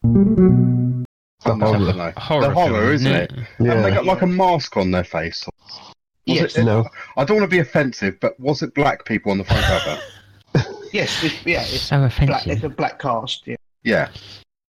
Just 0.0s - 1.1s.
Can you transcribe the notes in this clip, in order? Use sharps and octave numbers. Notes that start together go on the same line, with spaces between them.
A#2
G3
A3
F#3
B2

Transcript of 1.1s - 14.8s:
The oh, no, horror. no. Horror, The horror, film, isn't it? Yeah. And they got like a mask on their face. Was Yes, it- no. I don't want to be offensive, but was it black people on the front cover? yes, it's, yeah, it's So black. It's a black cast. Yeah. Yeah,